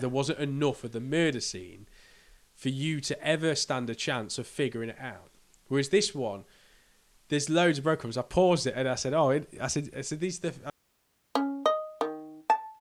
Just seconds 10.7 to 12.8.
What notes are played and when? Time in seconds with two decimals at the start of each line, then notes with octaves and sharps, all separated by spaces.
11.35 C#4
11.66 D#5
12.01 D#3
12.50 A5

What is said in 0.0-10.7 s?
there wasn't enough of the murder scene for you to ever stand a chance of figuring it out. Whereas this one, there's loads of breadcrumbs. I paused it and I said, "Oh," it, I said, "I said these." The, I